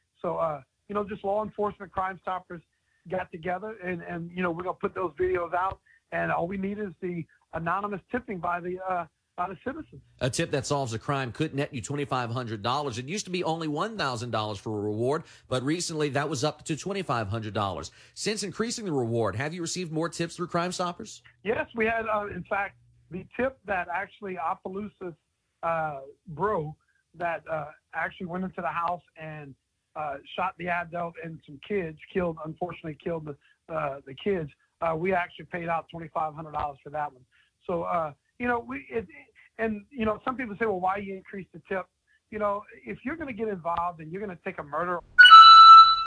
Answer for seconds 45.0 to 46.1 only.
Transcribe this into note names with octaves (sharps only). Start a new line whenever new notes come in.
F#6
F#7
E6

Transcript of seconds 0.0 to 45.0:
So, uh, you know, just law enforcement, Crime Stoppers got together, and and you know, we're gonna put those videos out, and all we need is the anonymous tipping by the uh, by the citizens. A tip that solves a crime could net you twenty five hundred dollars. It used to be only one thousand dollars for a reward, but recently that was up to twenty five hundred dollars. Since increasing the reward, have you received more tips through Crime Stoppers? Yes, we had. Uh, in fact, the tip that actually Opelousas uh, bro that uh, actually went into the house and uh, shot the adult and some kids, killed unfortunately killed the uh, the kids uh, we actually paid out twenty five hundred dollars for that one. So uh, you know, we it, and you know, some people say, well, why you increase the tip? You know, if you're going to get involved and you're going to take a murder